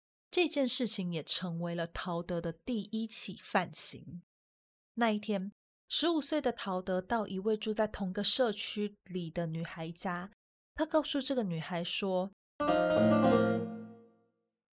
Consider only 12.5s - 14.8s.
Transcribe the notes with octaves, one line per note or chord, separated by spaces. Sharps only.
D4
F3 D#4
D#4
A2
D4
F3 C4
A#3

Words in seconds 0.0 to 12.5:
这件事情也成为了陶德的第一起犯行。那一天，十五岁的陶德到一位住在同个社区里的女孩家，他告诉这个女孩说